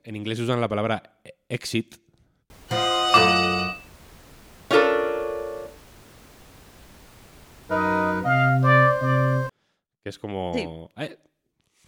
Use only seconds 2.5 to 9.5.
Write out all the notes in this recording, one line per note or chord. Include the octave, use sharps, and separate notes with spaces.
F3 D#5 F#5
F#2 F4 A4 D6
C#4 D4 F4 A4 A#4
F#2 D#4 A#4 B4 D#5
C3 D#5 F5
C5 D5
C3 D5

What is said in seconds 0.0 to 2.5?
En inglés usan la palabra exit,